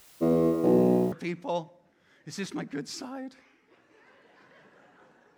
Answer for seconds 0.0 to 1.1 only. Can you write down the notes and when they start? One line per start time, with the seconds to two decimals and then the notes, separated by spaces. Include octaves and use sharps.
0.21 E2
0.63 B1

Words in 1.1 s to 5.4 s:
people. Is this my good side?